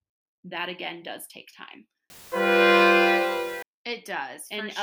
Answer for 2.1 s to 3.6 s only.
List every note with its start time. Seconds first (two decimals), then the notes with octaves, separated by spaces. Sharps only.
2.34 G3 F4 B4 C5